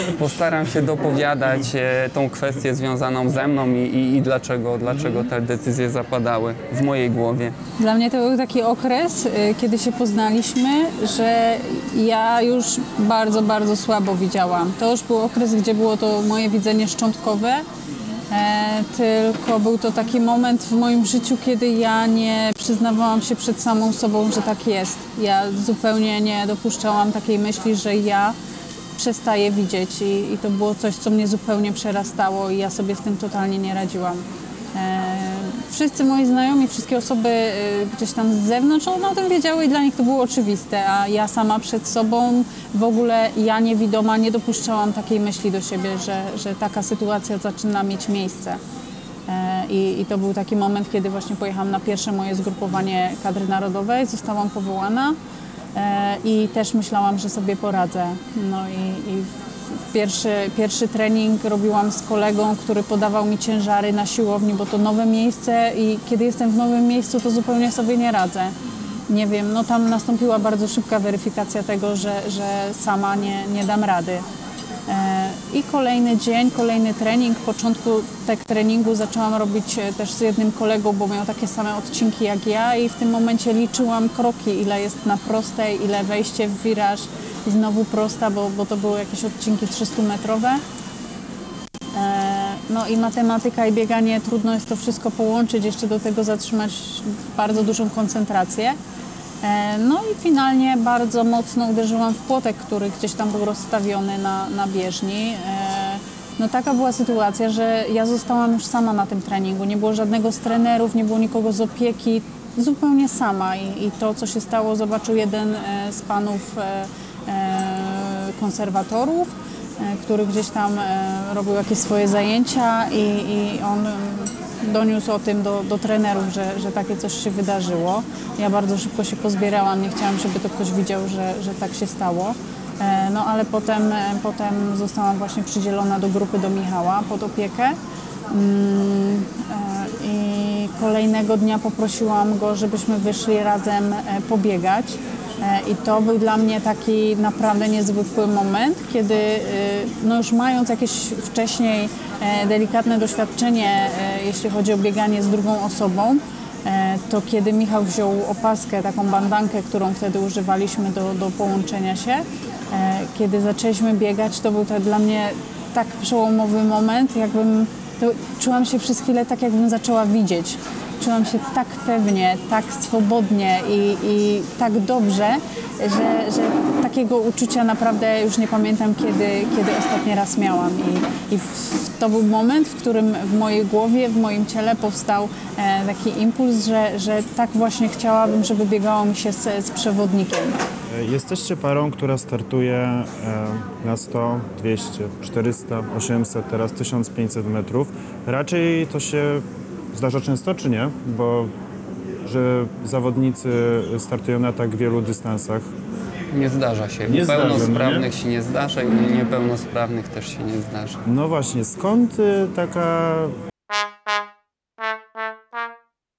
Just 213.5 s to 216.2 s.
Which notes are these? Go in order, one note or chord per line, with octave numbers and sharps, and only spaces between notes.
G#3
G#3
A3
A3
A#3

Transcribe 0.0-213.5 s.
postaram się dopowiadać e, tą kwestię związaną ze mną i, i, i dlaczego, dlaczego te decyzje zapadały w mojej głowie. Dla mnie to był taki okres, kiedy się poznaliśmy, że ja już bardzo, bardzo słabo widziałam. To już był okres, gdzie było to moje widzenie szczątkowe, e, tylko był to taki moment w moim życiu, kiedy ja nie przyznawałam się przed samą sobą, że tak jest. Ja zupełnie nie dopuszczałam takiej myśli, że ja przestaję widzieć i, i to było coś, co mnie zupełnie przerastało i ja sobie z tym totalnie nie radziłam. Wszyscy moi znajomi, wszystkie osoby e, gdzieś tam z zewnątrz, one o tym wiedziały i dla nich to było oczywiste, a ja sama przed sobą w ogóle ja niewidoma nie dopuszczałam takiej myśli do siebie, że, że taka sytuacja zaczyna mieć miejsce. E, I, I to był taki moment, kiedy właśnie pojechałam na pierwsze moje zgrupowanie kadry narodowej, zostałam powołana e, i też myślałam, że sobie poradzę. No i, i Pierwszy, pierwszy trening robiłam z kolegą, który podawał mi ciężary na siłowni, bo to nowe miejsce i kiedy jestem w nowym miejscu, to zupełnie sobie nie radzę. Nie wiem, no tam nastąpiła bardzo szybka weryfikacja tego, że, że sama nie, nie dam rady. E, I kolejny dzień, kolejny trening. Początku tego treningu zaczęłam robić e, też z jednym kolegą, bo miał takie same odcinki jak ja i w tym momencie liczyłam kroki, ile jest na prostej, ile wejście w wiraż i znowu prosta, bo, bo to były jakieś odcinki 300-metrowe. E, No i matematyka i bieganie, trudno jest to wszystko połączyć, jeszcze do tego zatrzymać bardzo dużą koncentrację. E, No i finalnie bardzo mocno uderzyłam w płotek, który gdzieś tam był rozstawiony na, na bieżni. E, No taka była sytuacja, że ja zostałam już sama na tym treningu. Nie było żadnego z trenerów, nie było nikogo z opieki, zupełnie sama. I, i to, co się stało, zobaczył jeden z panów konserwatorów e, który gdzieś tam e, robił jakieś swoje zajęcia i, i on doniósł o tym do, do trenerów, że, że takie coś się wydarzyło. Ja bardzo szybko się pozbierałam, nie chciałam, żeby to ktoś widział, że, że tak się stało. E, No ale potem, e, potem zostałam właśnie przydzielona do grupy do Michała pod opiekę. Mm, e, I kolejnego dnia poprosiłam go, żebyśmy wyszli razem e, pobiegać. E, I to był dla mnie taki naprawdę niezwykły moment, kiedy e, no już mając jakieś wcześniej e, delikatne doświadczenie, jeśli chodzi o bieganie z drugą osobą, to kiedy Michał wziął opaskę, taką bandankę, którą wtedy używaliśmy do, do połączenia się, kiedy zaczęliśmy biegać, to był to dla mnie tak przełomowy moment, jakbym to czułam się przez chwilę tak, jakbym zaczęła widzieć. Czułam się tak pewnie, tak swobodnie i, i tak dobrze, że, że takiego uczucia naprawdę już nie pamiętam, kiedy, kiedy ostatni raz miałam. I, i w, to był moment, w którym w mojej głowie, w moim ciele powstał e, taki impuls, że, że tak właśnie chciałabym, żeby biegało mi się z, z przewodnikiem. E, Jesteście parą, która startuje e, na 100, 200, 400, 800, teraz 1500 metrów. Raczej to się zdarza często, czy nie? Bo że zawodnicy startują na tak wielu dystansach. Nie zdarza się. Nie no pełnosprawnych się nie zdarza i niepełnosprawnych też się nie zdarza. No właśnie, skąd y, taka